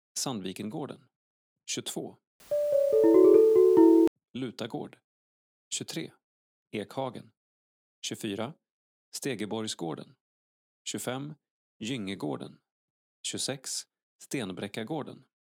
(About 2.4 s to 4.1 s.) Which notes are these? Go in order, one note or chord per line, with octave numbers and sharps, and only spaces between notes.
D5
C#5
A4
E4
F#4
G#4
A4
F#4
E4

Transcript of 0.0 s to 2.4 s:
Sandvikengården. 22.